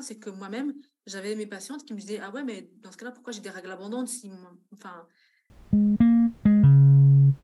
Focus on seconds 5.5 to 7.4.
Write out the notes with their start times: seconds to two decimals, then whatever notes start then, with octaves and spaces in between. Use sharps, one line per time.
5.73 G#3
6.00 A#3
6.45 G#3
6.63 C#3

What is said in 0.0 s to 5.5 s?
c'est que moi-même, j'avais mes patientes qui me disaient Ah ouais, mais dans ce cas-là, pourquoi j'ai des règles abondantes si, enfin,